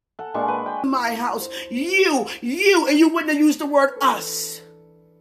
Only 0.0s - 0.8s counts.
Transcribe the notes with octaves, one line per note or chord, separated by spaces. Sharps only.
A4 F#5
A#2 G#3 D4 C#6
B4
G5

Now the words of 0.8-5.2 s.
my house? You, you, and you wouldn't have used the word us.